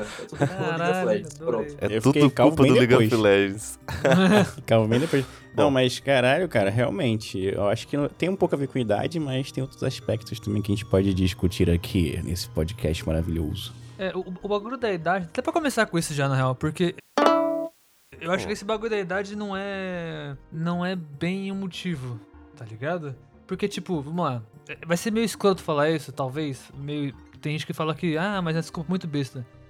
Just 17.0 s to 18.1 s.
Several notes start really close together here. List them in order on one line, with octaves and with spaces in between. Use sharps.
D4 E3 E4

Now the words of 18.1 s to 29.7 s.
eu acho Hum. que esse bagulho da idade não é. Não é bem um motivo, tá ligado? Porque, tipo, vamos lá. é, Vai ser meio escroto falar isso, talvez. Meio. Tem gente que fala que, ah, mas é desculpa muito besta.